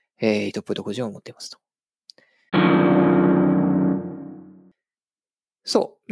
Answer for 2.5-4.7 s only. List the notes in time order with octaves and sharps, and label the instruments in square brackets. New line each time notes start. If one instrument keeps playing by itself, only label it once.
[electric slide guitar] F#2 D3 D#3 F3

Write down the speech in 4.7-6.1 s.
そう。